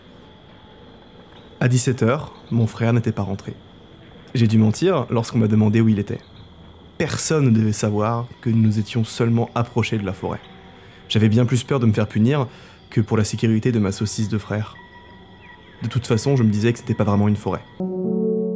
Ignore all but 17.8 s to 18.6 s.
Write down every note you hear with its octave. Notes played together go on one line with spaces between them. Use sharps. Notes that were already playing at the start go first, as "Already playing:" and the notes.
Already playing: F#3
A3